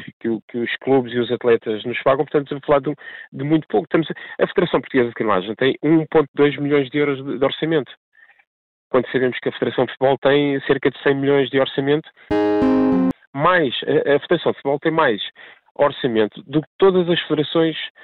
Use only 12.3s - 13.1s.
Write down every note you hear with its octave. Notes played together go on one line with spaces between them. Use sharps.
D#4 G#4
C4
F#3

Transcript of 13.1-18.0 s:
mais, a, Federação de Futebol tem mais orçamento do que todas as federações